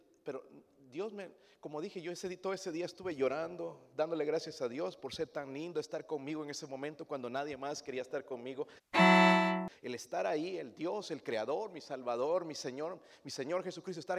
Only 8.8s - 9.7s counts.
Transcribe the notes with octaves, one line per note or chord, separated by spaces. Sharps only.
F#3 E4 A5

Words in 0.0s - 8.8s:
pero Dios me, como dije, yo ese, todo ese día estuve llorando, dándole gracias a Dios por ser tan lindo, estar conmigo en ese momento cuando nadie más quería estar conmigo.